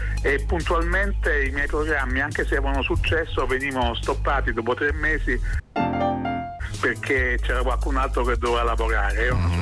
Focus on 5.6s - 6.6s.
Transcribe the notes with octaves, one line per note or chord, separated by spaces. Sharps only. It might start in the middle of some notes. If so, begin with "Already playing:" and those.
F2 C3 A3 D4 F5 A5
F5
D5 G5
F5